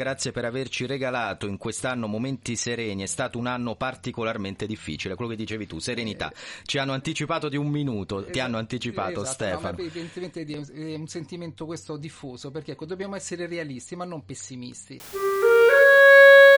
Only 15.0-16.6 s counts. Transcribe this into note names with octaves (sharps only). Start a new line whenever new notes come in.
G4
A#4
C#5